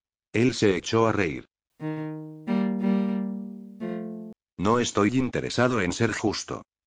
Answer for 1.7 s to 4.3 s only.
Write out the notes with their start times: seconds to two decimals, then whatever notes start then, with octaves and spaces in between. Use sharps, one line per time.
1.80 D#3
2.47 G3 A#3
2.80 G3 A#3
3.81 F3 A3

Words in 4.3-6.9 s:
No estoy interesado en ser justo.